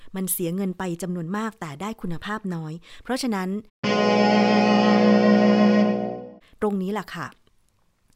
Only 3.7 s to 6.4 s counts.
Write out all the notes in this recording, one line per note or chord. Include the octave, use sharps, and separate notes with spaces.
B1 G#3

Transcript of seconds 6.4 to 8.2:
ตรงนี้แหละค่ะ